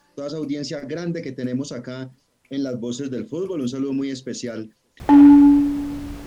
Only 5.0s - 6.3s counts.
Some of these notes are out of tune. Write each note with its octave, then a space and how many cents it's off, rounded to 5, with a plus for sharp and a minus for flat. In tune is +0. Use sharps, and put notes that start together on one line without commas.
D4 -40